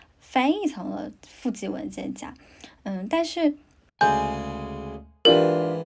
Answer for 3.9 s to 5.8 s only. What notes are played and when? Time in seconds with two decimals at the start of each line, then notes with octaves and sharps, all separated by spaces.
4.01 D2 C#3 G#3 G#5 G6
5.25 G#2 E3 D4 F4 G4 A#4